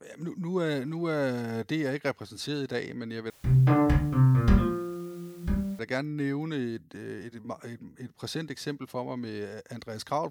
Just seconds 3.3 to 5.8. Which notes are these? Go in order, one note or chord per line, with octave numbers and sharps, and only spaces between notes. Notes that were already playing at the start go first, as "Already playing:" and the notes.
C3
D3
D3
C3
A#2
G3
F3
G3